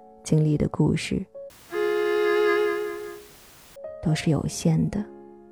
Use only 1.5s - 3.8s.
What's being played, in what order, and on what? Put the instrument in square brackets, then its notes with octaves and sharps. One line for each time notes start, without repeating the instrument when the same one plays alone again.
[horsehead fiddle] F4 G#4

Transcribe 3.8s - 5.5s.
都是有限的，